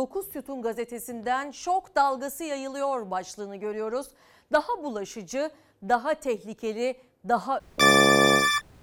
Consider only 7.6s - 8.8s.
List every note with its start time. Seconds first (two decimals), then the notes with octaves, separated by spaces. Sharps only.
7.80 C#2 D6 A6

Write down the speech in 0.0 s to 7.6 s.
9 Sütun gazetesinden şok dalgası yayılıyor başlığını görüyoruz. Daha bulaşıcı, daha tehlikeli, daha